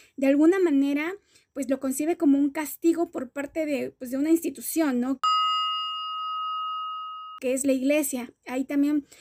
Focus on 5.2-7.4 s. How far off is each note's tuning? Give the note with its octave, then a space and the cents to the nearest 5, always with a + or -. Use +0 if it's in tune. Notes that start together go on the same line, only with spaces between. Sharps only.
D#6 +30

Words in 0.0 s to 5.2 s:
de alguna manera, pues lo concibe como un castigo por parte de, pues, de una institución, ¿no?